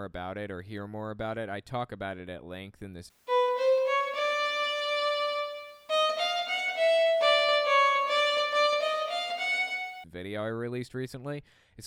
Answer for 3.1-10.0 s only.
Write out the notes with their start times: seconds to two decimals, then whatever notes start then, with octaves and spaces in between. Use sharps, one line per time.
3.28 B4
3.57 C5
3.87 C#5
4.15 D5
5.90 D#5
6.19 F5
6.48 F#5
6.77 E5
7.21 D5
7.65 C#5
8.08 D5
8.53 D5
8.82 D#5
9.10 F5
9.39 F#5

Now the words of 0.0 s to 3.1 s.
about it or hear more about it, I talk about it at length in this